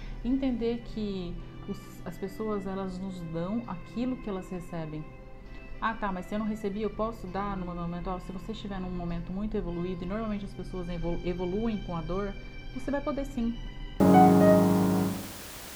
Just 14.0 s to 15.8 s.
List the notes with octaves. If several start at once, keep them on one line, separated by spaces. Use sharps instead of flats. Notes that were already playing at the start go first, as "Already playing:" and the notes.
Already playing: G#1 F#2 C#3 E3 G#3
F#5
D#5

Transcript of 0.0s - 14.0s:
Entender que os, as pessoas elas nos dão aquilo que elas recebem. Ah, tá, mas se eu não recebi, eu posso dar no meu momento atual. Se você estiver num momento muito evoluído, e normalmente as pessoas evoluem com a dor, você vai poder sim